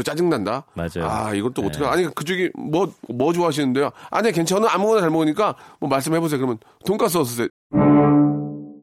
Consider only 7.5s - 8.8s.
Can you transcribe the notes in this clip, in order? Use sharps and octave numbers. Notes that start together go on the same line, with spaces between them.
D2 D3 G#3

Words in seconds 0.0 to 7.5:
짜증 난다. 맞아요. 아 이걸 또 네. 어떻게 아니 그쪽이 뭐뭐 좋아하시는데요? 아니 괜찮아 아무거나 잘 먹으니까 뭐 말씀해 보세요. 그러면 돈가스 어떠세요?